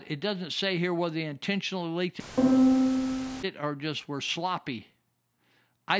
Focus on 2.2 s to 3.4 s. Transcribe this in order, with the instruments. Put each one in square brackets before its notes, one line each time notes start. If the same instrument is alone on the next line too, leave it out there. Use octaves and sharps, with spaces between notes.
[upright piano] C4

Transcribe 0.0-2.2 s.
it doesn't say here whether they intentionally leaked